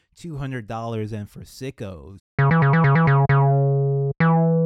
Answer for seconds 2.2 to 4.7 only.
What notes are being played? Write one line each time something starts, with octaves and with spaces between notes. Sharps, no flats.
C#3
E3
C#3
E3
C#3
E3
C#3
C#3
E3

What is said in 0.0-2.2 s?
two hundred dollars and for sickos.